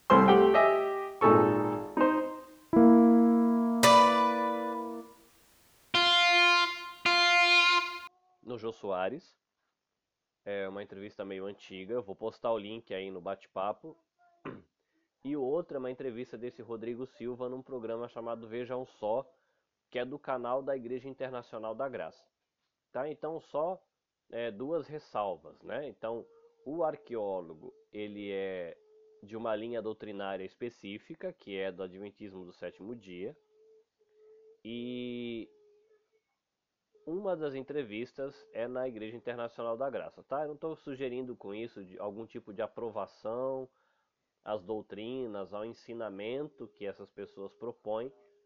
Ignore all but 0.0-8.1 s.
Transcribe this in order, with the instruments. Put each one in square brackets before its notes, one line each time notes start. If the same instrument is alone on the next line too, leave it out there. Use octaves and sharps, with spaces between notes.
[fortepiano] C2 A4 C5 C6
A3 G4 F#5 G5
G4 D#5 E5 G#5
G#1 A#2 D#4 G#4 A4 C#6
D#4 C5
[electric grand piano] A#3 E4
[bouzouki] B4 D5
[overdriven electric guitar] F4
F4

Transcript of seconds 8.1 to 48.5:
no Jô Soares. É uma entrevista meio antiga, eu vou postar o link aí no bate-papo. E outra é uma entrevista desse Rodrigo Silva num programa chamado Vejam Só, que é do canal da Igreja Internacional da Graça. Tá? Então só é, duas ressalvas, né? Então o arqueólogo ele é de uma linha doutrinária específica, que é do Adventismo do Sétimo Dia, e uma das entrevistas é na Igreja Internacional da Graça, tá? Eu não estou sugerindo com isso algum tipo de aprovação às doutrinas, ao ensinamento que essas pessoas propõem.